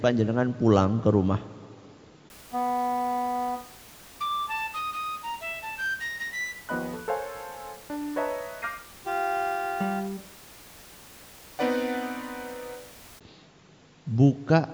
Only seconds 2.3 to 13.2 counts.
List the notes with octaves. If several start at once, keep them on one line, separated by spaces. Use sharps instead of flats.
B3
D6
A5
D#6
D#6
A#5
E5
A5
G6
A#6
A#6
B6
D#2 F3 B3 D#5 B5 F#6
A4
A4 A#4 C5 C#5 F5 G#5
D4
B4 C#5 D#5 E5 A5 A#5
D6 F6 G6 A#6 C7 D#7
F4 G4
G3
B3 C4 D#4 B4 D5 F#5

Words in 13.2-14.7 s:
Buka